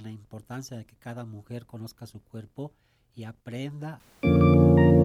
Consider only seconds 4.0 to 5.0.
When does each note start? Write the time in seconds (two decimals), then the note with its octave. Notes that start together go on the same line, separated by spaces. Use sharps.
4.23 F2 D3 F3 A#3 C#4 D6
4.41 D6
4.77 A#5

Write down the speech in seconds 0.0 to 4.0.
la importancia de que cada mujer conozca su cuerpo y aprenda